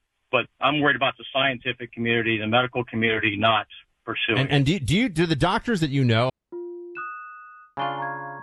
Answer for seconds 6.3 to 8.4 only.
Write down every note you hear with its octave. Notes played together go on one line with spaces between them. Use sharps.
F4
D#6 F#6 E7
C#3 D4 F4 G#5 C#6 G7
A#5 C#6 G#6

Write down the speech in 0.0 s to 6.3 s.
But I'm worried about the scientific community, the medical community, not pursuing. And, and do, do you do the doctors that you know?